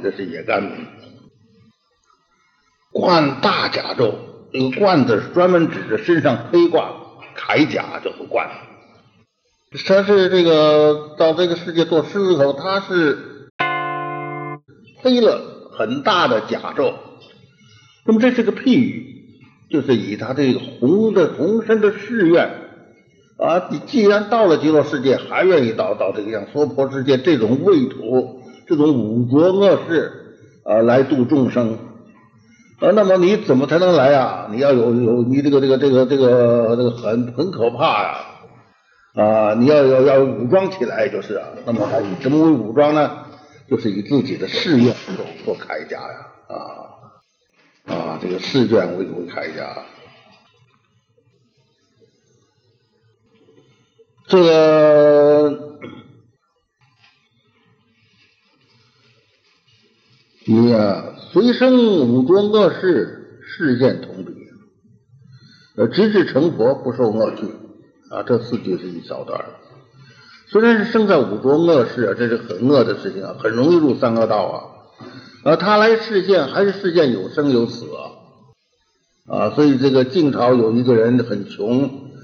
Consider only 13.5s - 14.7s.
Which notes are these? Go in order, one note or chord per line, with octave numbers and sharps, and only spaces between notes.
D3 F4 C5 F#5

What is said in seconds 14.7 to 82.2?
背了很大的甲胄。那么这是个譬喻，就是以他这个红的红身的誓愿啊，你既然到了极乐世界，还愿意到到这个像娑婆世界这种秽土、这种五浊恶世啊来度众生啊，那么你怎么才能来啊？你要有有你这个这个这个这个这个很很可怕呀！啊，你要要要武装起来就是啊，那么还以什么为武装呢？就是以自己的事业做做铠甲呀，啊啊，这个试卷为为铠甲。这个你呀，随身武装恶事，事件同比，呃，直至成佛，不受恶趣。啊，这四句是一小段虽然是生在五浊恶世啊，这是很恶的事情啊，很容易入三恶道啊。啊，他来世间还是世间有生有死啊。啊，所以这个晋朝有一个人很穷，